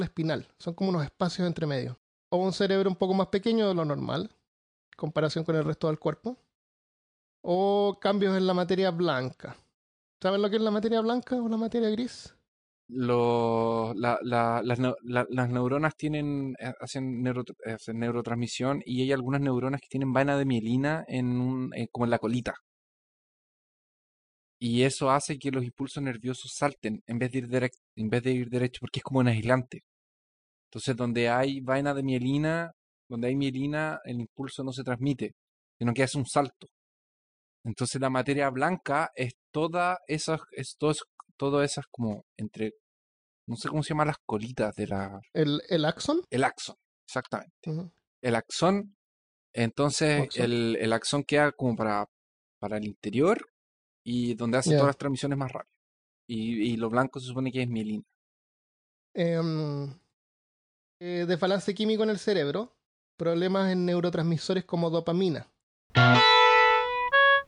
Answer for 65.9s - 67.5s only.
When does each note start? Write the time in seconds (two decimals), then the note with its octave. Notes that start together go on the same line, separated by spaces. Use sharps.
65.97 B2 F5
66.15 A4 B4
67.13 C#5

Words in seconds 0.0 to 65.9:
espinal. Son como unos espacios entre medio. O un cerebro un poco más pequeño de lo normal, en comparación con el resto del cuerpo. O cambios en la materia blanca. ¿Saben lo que es la materia blanca o la materia gris? Lo- la- la- las, neu- la- las neuronas tienen eh, hacen, neuro- hacen neurotransmisión y hay algunas neuronas que tienen vaina de mielina en un, eh, como en la colita. Y eso hace que los impulsos nerviosos salten en vez de ir direct- en vez de ir derecho porque es como un aislante. Entonces, donde hay vaina de mielina, donde hay mielina, el impulso no se transmite, sino que hace un salto. Entonces, la materia blanca es toda esas, es todo, todo esas como entre, no sé cómo se llaman las colitas de la, El, el axón. el axón, exactamente. El axón, entonces Axón. el, el axón queda como para, para el interior y donde hace todas las transmisiones más rápido. Y, y lo blanco se supone que es mielina. Em, eh, desbalance químico en el cerebro, problemas en neurotransmisores como dopamina,